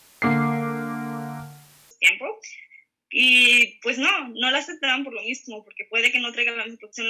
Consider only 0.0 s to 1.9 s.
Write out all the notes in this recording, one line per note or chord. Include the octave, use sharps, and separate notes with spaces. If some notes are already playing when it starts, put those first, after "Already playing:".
D3 A#3 D6 C7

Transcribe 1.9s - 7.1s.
tiempo. Y pues no, no la aceptaban por lo mismo, porque puede que no traiga la misma producción.